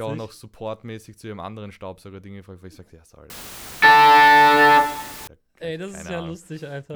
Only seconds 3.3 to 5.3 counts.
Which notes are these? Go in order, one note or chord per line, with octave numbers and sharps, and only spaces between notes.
D4 A4